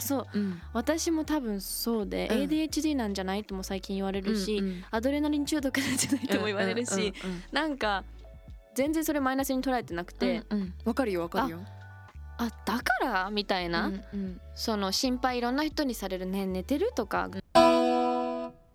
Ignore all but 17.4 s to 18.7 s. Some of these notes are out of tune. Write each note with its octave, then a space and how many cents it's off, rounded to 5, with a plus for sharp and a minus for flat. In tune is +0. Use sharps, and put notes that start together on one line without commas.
B3 +0 E4 +15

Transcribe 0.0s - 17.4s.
あそう。うん。私も多分そうで、うん。ADHD なんじゃないっても最近言われるし、うんうん。アドレナリン中毒なんじゃないとも言われるし、うんうんうんなんか全然それマイナスに捉えてなくて、うんうん。わかるよわかるよ。あだからみたいな、うんうん。その心配いろんな人にされるね寝てるとかうん。